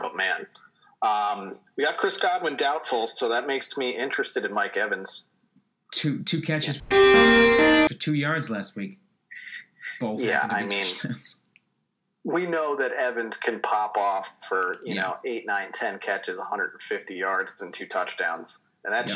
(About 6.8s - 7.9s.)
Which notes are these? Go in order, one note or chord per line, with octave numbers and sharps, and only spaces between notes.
C4 G4
A#3
A#4
D4 D#4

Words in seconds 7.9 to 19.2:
for two yards last week. Both. Yeah, I mean, we know that Evans can pop off for you yeah. know eight, nine, ten catches, 150 yards, and two touchdowns, and that's yep.